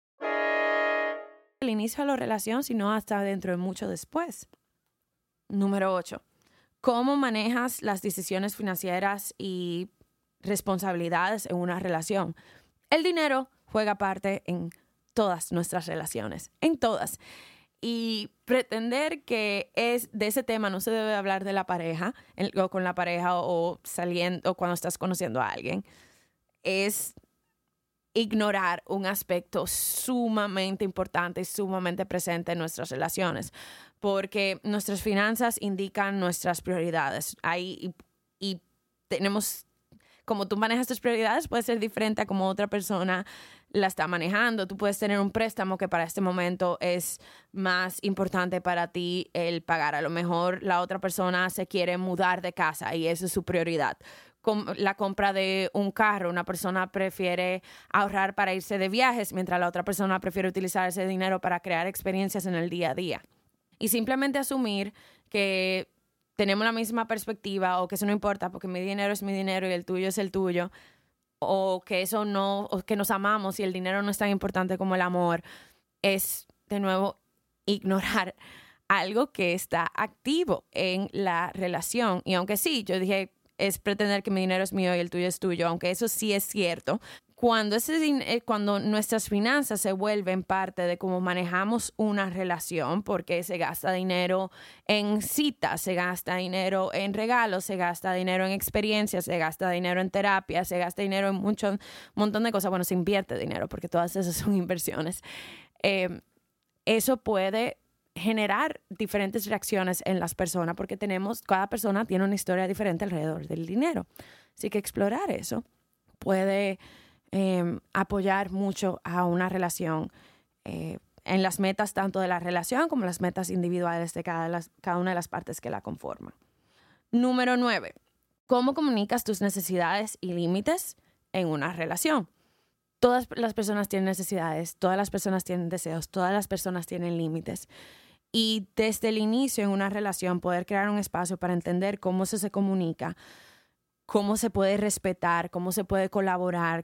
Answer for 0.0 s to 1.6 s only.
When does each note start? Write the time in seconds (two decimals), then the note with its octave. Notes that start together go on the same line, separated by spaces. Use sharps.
0.21 D4 E4 G#4 A#4 C#5 D#5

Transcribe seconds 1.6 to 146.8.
al inicio de la relación, sino hasta dentro de mucho después. Número 8. ¿Cómo manejas las decisiones financieras y responsabilidades en una relación? El dinero juega parte en todas nuestras relaciones, en todas. Y pretender que es de ese tema no se debe hablar de la pareja, o con la pareja o saliendo o cuando estás conociendo a alguien, es ignorar un aspecto sumamente importante y sumamente presente en nuestras relaciones, porque nuestras finanzas indican nuestras prioridades. Ahí y, y tenemos como tú manejas tus prioridades puede ser diferente a como otra persona la está manejando. Tú puedes tener un préstamo que para este momento es más importante para ti el pagar. A lo mejor la otra persona se quiere mudar de casa y esa es su prioridad. la compra de un carro, una persona prefiere ahorrar para irse de viajes, mientras la otra persona prefiere utilizar ese dinero para crear experiencias en el día a día. Y simplemente asumir que tenemos la misma perspectiva o que eso no importa porque mi dinero es mi dinero y el tuyo es el tuyo o que eso no, o que nos amamos y el dinero no es tan importante como el amor, es de nuevo ignorar algo que está activo en la relación. Y aunque sí, yo dije, es pretender que mi dinero es mío y el tuyo es tuyo, aunque eso sí es cierto, cuando, ese, eh, cuando nuestras finanzas se vuelven parte de cómo manejamos una relación, porque se gasta dinero en citas, se gasta dinero en regalos, se gasta dinero en experiencias, se gasta dinero en terapia, se gasta dinero en un montón de cosas. Bueno, se invierte dinero porque todas esas son inversiones. Eh, eso puede generar diferentes reacciones en las personas porque tenemos, cada persona tiene una historia diferente alrededor del dinero. Así que explorar eso puede Em, apoyar mucho a una relación eh, en las metas tanto de la relación como las metas individuales de cada, cada una de las partes que la conforman. Número 9. ¿Cómo comunicas tus necesidades y límites en una relación? Todas las personas tienen necesidades, todas las personas tienen deseos, todas las personas tienen límites. Y desde el inicio en una relación poder crear un espacio para entender cómo eso se comunica cómo se puede respetar, cómo se puede colaborar,